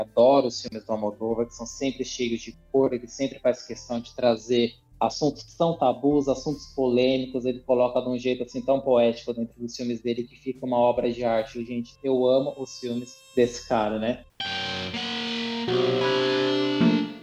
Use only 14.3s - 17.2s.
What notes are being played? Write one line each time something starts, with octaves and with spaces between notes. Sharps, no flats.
F#2 G5
A#3 F#5
B1 C3 F#4
D4 G#5 B5 F#6
F3 A3 A#3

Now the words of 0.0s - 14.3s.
Adoro os filmes do Almodóvar, que são sempre cheios de cor. Ele sempre faz questão de trazer assuntos que são tabus, assuntos polêmicos, ele coloca de um jeito assim tão poético dentro dos filmes dele que fica uma obra de arte. Gente, eu amo os filmes desse cara, né?